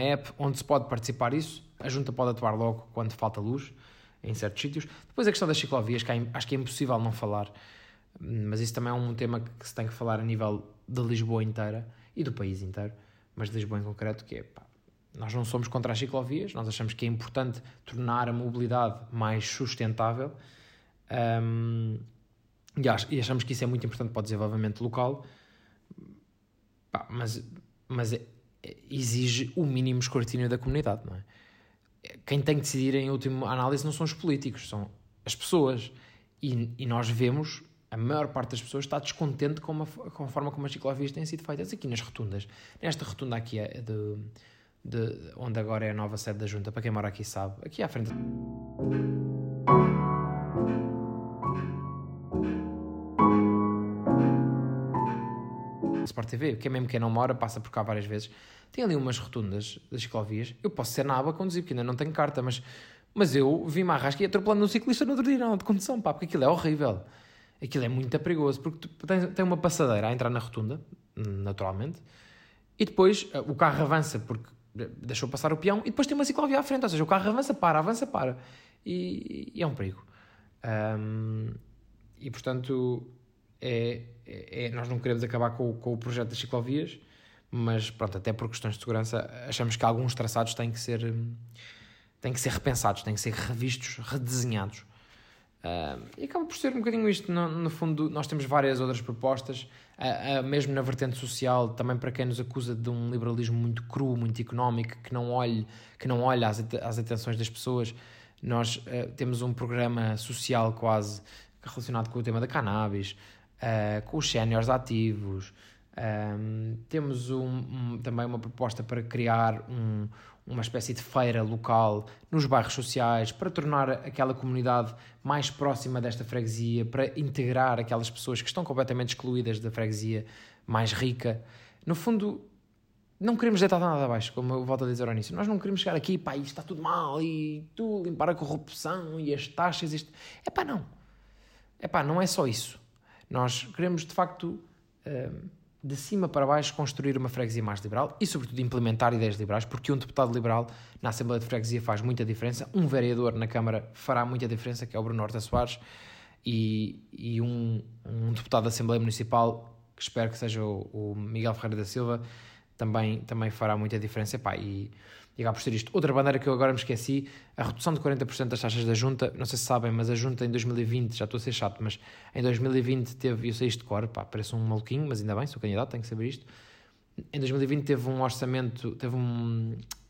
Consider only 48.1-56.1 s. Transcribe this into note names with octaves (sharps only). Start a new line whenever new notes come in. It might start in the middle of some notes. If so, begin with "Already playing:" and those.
Already playing: C2 A#2 F3 A#3
C3 D#3 G#3
D2 D3 F#3 B3 B5 C#6
A#2 F3 A3 C4
F2 C#3 F#3 B5 C#6
D#2 D#3 F#3 A3
G#2 D#3 G#3 B3 B5 C#6
C3 E3 G3 A#3 C#4
A#2 G3 A#3 D4 A5 B5
E3 G#3 C#4